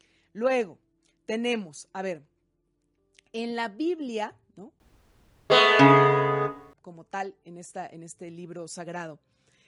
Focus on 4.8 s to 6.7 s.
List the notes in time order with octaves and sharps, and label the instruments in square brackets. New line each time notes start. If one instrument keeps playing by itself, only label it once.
[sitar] G#3 A3 B3
[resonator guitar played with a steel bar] C#3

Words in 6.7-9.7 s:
Como tal, en, esta, en este libro sagrado,